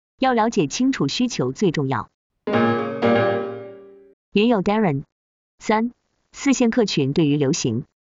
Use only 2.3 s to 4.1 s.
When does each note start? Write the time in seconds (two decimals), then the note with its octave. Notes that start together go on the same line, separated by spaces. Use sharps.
2.47 G#3
2.53 A#2 C#3 A#3
2.78 C#3
3.02 A#2 G3 A#3
3.14 A#2 A#3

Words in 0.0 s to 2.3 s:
要了解清楚需求最重要。